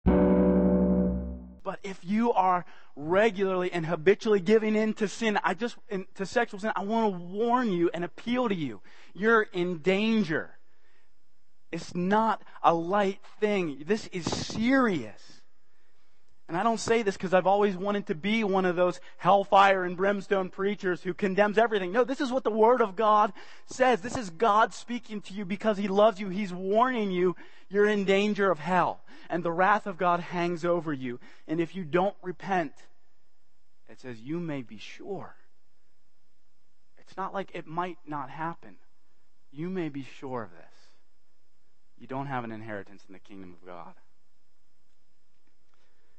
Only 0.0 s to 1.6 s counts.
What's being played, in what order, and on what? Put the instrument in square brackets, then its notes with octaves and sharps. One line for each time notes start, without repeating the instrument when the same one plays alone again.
[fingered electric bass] C2 F#3 B3 D4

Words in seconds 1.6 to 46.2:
But if you are regularly and habitually giving in to sin, I just, to sexual sin, I want to warn you and appeal to you. You're in danger. It's not a light thing. This is serious. And I don't say this because I've always wanted to be one of those hellfire and brimstone preachers who condemns everything. No, this is what the Word of God says. This is God speaking to you because He loves you. He's warning you you're in danger of hell. And the wrath of God hangs over you. And if you don't repent, it says you may be sure. It's not like it might not happen. You may be sure of this. You don't have an inheritance in the kingdom of God.